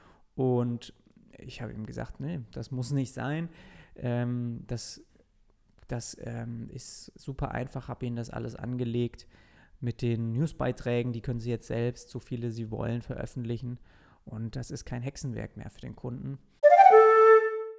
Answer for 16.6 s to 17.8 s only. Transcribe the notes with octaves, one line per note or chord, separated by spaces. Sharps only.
D5
F5
G5
F#5
A4